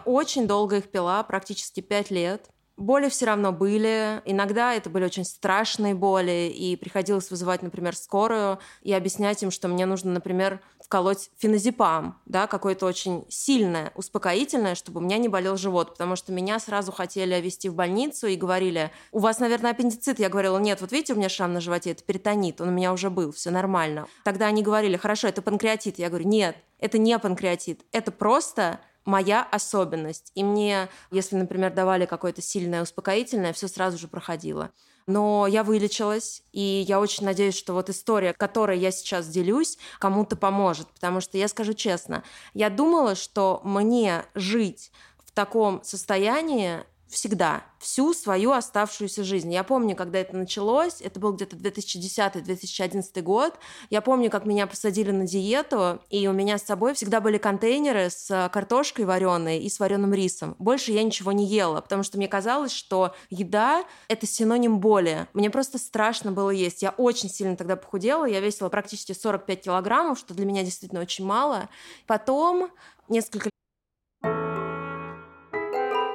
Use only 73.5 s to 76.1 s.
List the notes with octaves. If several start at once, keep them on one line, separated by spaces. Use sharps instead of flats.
E2 C#4 A4 E5
G4
E4 G#4 B6
C4 B4 F#5 G5
A4 F#5 B5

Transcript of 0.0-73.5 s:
очень долго их пила, практически пять лет. Боли все равно были. Иногда это были очень страшные боли, и приходилось вызывать, например, скорую и объяснять им, что мне нужно, например, вколоть феназепам, да, какое-то очень сильное, успокоительное, чтобы у меня не болел живот, потому что меня сразу хотели вести в больницу и говорили, у вас, наверное, аппендицит. Я говорила, нет, вот видите, у меня шрам на животе, это перитонит, он у меня уже был, все нормально. Тогда они говорили, хорошо, это панкреатит. Я говорю, нет, это не панкреатит, это просто моя особенность. И мне, если, например, давали какое-то сильное успокоительное, все сразу же проходило. Но я вылечилась, и я очень надеюсь, что вот история, которой я сейчас делюсь, кому-то поможет. Потому что я скажу честно, я думала, что мне жить в таком состоянии всегда, всю свою оставшуюся жизнь. Я помню, когда это началось, это был где-то 2010-2011 год. Я помню, как меня посадили на диету, и у меня с собой всегда были контейнеры с картошкой вареной и с вареным рисом. Больше я ничего не ела, потому что мне казалось, что еда— это синоним боли. Мне просто страшно было есть. Я очень сильно тогда похудела, я весила практически 45 килограммов, что для меня действительно очень мало. Потом несколько